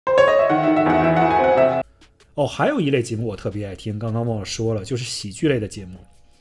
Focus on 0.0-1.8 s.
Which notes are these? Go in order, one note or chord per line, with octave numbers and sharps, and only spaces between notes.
C5
C#5
D#5
E5
D#3 F#5
D#3 E5
E5
E2 F#5
E3 E5
E3 F#5
G#5
C4
F#5
C3 E5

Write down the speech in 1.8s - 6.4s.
哦，还有一类节目我特别爱听，刚刚忘了说了，就是喜剧类的节目。